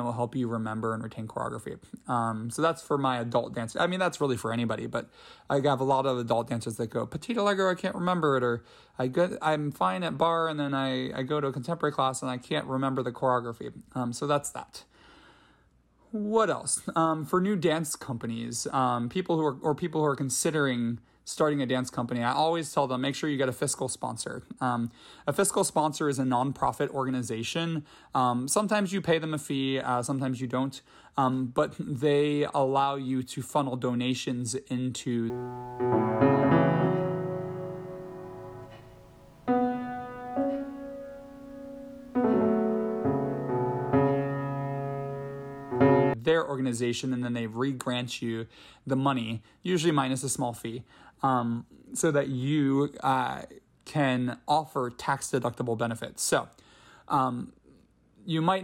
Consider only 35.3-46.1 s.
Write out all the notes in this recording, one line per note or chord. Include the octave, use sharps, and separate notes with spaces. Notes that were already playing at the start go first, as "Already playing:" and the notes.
Already playing: B2
B2
A2
C#3
C#3
E3
F#3
B3
C#4
B3
A3
F#3
A3
C#3
B2
C#3
B2
C#3
B2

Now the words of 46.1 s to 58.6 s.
their organization and then they re grant you the money, usually minus a small fee, um, so that you uh, can offer tax deductible benefits. So, um, you might